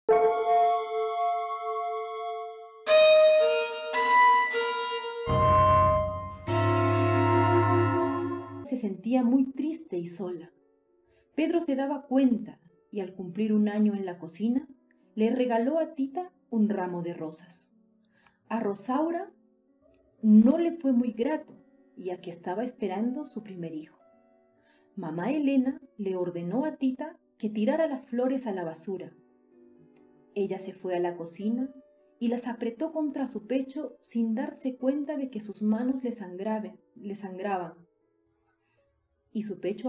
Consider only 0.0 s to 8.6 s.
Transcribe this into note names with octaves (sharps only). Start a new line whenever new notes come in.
A4 F5 C#6
D#5
A#4
B5
A#4
E1 C2 F#2 D#5 C6
G#2 C#4 F4 E5 A#5